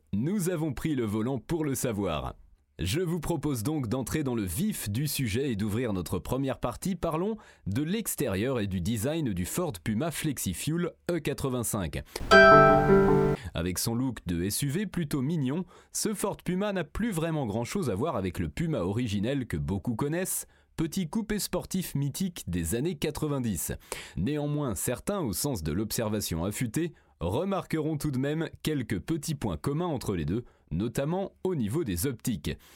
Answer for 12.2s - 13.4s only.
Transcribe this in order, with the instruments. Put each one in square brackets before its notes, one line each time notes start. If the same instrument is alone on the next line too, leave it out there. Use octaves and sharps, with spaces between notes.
[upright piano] G3 [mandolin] E5 G5
[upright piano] D3
D3
G3
D3